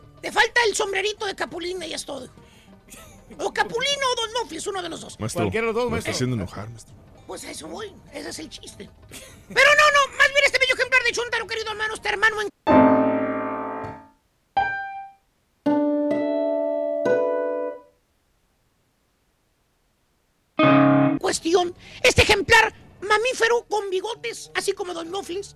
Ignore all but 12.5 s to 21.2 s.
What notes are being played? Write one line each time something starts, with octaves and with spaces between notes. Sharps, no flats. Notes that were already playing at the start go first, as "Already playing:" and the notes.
A1 C4 D4 D#4 A5
G5
D4
E5
B4
C#3 D#4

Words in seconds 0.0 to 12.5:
Te falta el sombrerito de Capulina y es todo. O Capulino o Don Mofles, uno de los dos. Maestro, Cualquiera de los dos, me está haciendo enojar, maestro. Pues a eso voy, ese es el chiste. Pero no, no, más bien este bello ejemplar de Chuntaro, querido hermano, este hermano en